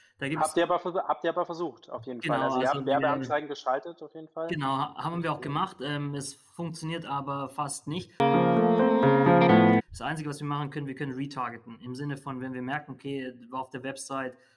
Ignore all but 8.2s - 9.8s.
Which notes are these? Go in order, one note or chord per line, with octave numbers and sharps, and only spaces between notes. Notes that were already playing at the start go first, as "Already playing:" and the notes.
Already playing: C#3 A#3
F3
A3
C4
C#3
F3
A#3
A2 B3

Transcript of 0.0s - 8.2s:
Da gibt's habt, ihr aber, habt ihr aber versucht, auf jeden genau, Fall. Also, also habt Werbeanzeigen geschaltet, auf jeden Fall. Genau, haben wir auch gemacht. Ähm, es funktioniert aber fast nicht.